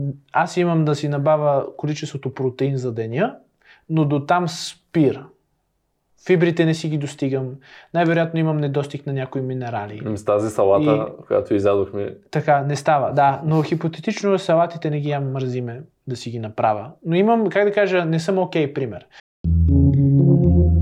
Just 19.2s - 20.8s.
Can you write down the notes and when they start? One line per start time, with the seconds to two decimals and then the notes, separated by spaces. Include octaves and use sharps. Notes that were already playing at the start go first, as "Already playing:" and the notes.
19.44 E2
19.68 C#3
19.94 C#3
20.19 F3
20.44 E2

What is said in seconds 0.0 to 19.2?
аз имам да си набавя количеството протеин за деня, но до там спира. Фибрите не си ги достигам. Най-вероятно имам недостиг на някои минерали. Ами С тази салата, която изядохме, Така, не става, да. Но хипотетично салатите не ги ям мързиме да си ги направя. Но имам, как да кажа, не съм окей okay, пример.